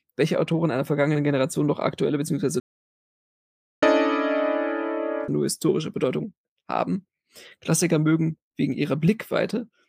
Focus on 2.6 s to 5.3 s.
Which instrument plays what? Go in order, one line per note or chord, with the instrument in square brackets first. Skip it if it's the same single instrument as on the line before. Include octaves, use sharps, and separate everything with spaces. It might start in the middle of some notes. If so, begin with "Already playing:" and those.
[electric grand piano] C#4 D4 E4 A4 D5 D#5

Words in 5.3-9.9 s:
nur historische Bedeutung haben. Klassiker mögen wegen ihrer Blickweite